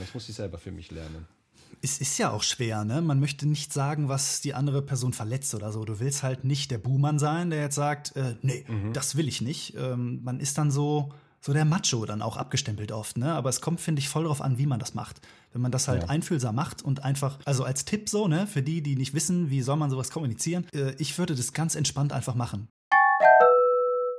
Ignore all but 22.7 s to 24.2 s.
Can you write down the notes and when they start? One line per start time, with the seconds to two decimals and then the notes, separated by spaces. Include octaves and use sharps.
22.92 G5 G#5 C#6 A6
23.20 D#5 E5 F#5 A5 G6
23.40 B4 E6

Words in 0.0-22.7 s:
Das muss ich selber für mich lernen. Es ist ja auch schwer, ne? Man möchte nicht sagen, was die andere Person verletzt oder so. Du willst halt nicht der Buhmann sein, der jetzt sagt, äh, nee, mhm. das will ich nicht. Ähm, man ist dann so, so der Macho dann auch abgestempelt oft, ne? Aber es kommt, finde ich, voll darauf an, wie man das macht. Wenn man das halt ja. einfühlsam macht und einfach, also als Tipp so, ne, für die, die nicht wissen, wie soll man sowas kommunizieren, äh, ich würde das ganz entspannt einfach machen.